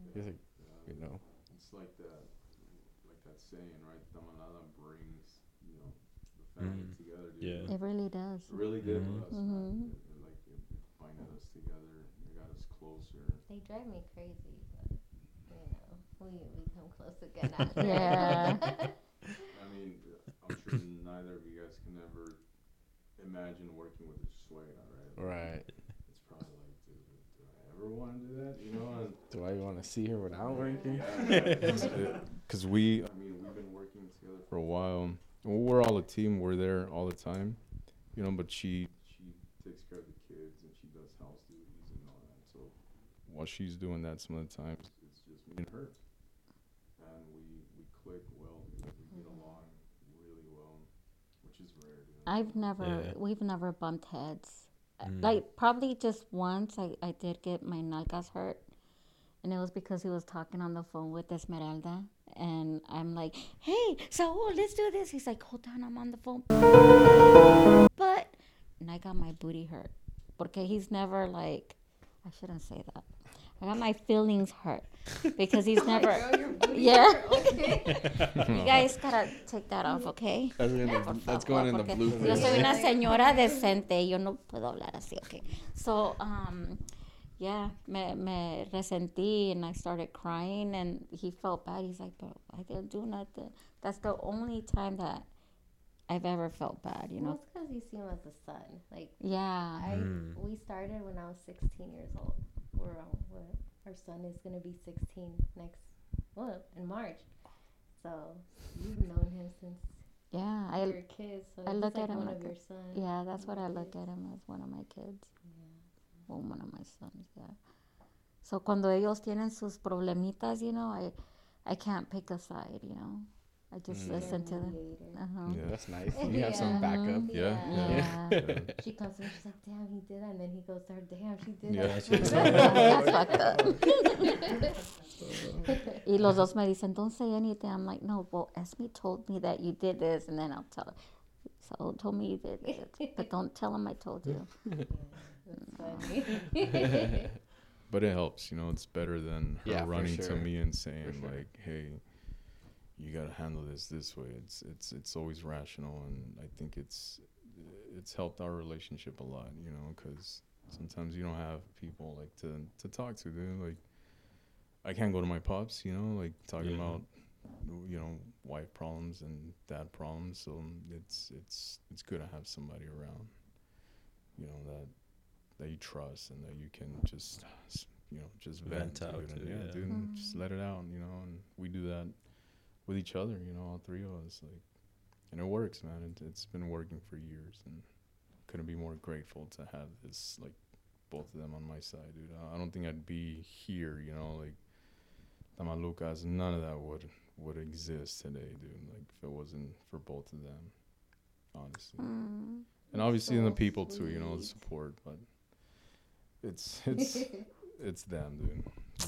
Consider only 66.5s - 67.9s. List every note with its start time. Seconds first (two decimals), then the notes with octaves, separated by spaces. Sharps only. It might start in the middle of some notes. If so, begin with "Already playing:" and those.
Already playing: D3 A3
66.62 A#4
66.73 D3 B4
66.89 B4
67.04 D3 A#4
67.19 A#4
67.35 E3 B4
67.65 G#3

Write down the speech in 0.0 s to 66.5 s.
It's like, you know. It's like that, like that saying, right? Tamalada brings, you know, the family Mm. together. Dude. Yeah. It really does. It really did Mhm. with us, Mhm. man. It, it, like it, it binded us together. It got us closer. they drive me crazy, but you know, we we come close again after. Yeah. I mean, I'm sure neither of you guys can ever imagine working with a suegra, right? Right. It's probably like, dude, do I ever want to do that? You know? And Do I want to see her without working? Because we, I mean, we've been working together for a while. Well, we're all a team. We're there all the time, you know. But she she takes care of the kids and she does house duties and all that. So while she's doing that, some of the times it's just me and her, and we we click well. We, we get along really well, which is rare. You know? I've never, Yeah. we've never bumped heads. Uh, Mm. Like, probably just once I, I did get my nalgas hurt. And it was because he was talking on the phone with Esmeralda. And I'm like, hey, Saul, let's do this. He's like, hold on, I'm on the phone.